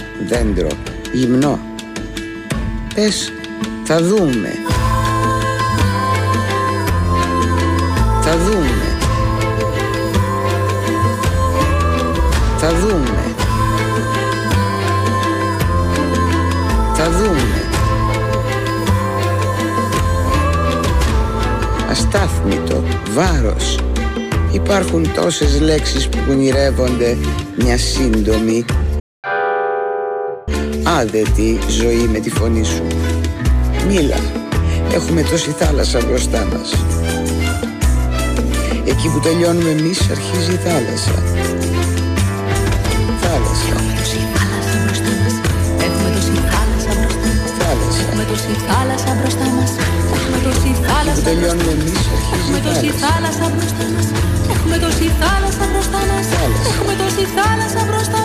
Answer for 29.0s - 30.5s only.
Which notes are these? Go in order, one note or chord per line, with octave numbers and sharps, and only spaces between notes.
G4 G#4 B4 D5 F5 G5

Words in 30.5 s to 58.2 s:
άδετη ζωή με τη φωνή σου. Μίλα, έχουμε τόση θάλασσα μπροστά μας Εκεί που τελειώνουμε εμείς αρχίζει η θάλασσα Θάλασσα Έχουμε τόση θάλασσα μπροστά μας. Θάλασσα Έχουμε τόση θάλασσα μπροστά μας. Έχουμε τόση Εκεί που θάλασσα τελειώνουμε εμείς Έχουμε αρχίζει η τόση θάλασσα θάλασσα μπροστά μας. Έχουμε τόση θάλασσα μπροστά μας. Έχουμε τόση θάλασσα μπροστά